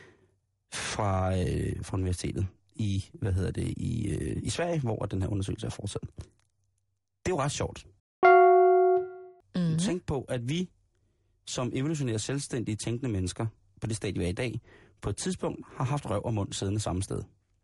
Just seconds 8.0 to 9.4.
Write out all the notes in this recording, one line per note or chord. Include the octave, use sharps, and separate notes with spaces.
F#4 F5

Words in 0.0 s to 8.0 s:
fra, øh, fra universitetet i, hvad hedder det, i, øh, i Sverige, hvor den her undersøgelse er fortsat. Det er jo ret sjovt.